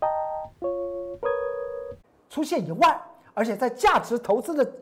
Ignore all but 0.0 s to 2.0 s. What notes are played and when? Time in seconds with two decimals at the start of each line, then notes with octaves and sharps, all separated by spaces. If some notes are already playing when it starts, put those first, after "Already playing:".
0.02 D#5 G5 A5 A#5
0.62 F4 C#5
1.23 A#4 B4 C#5 D#6 G#6